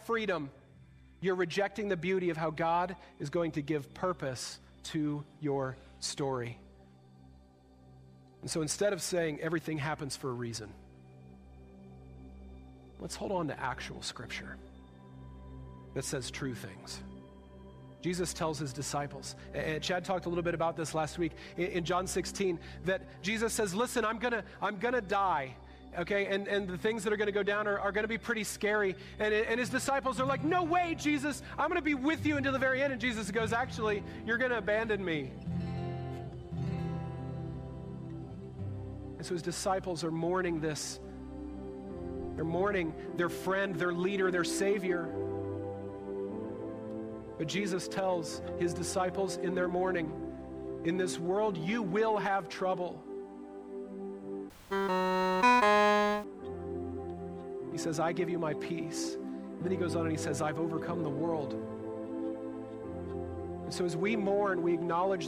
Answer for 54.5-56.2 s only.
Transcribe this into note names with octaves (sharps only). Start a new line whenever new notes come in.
G3
F#3
B3
G#3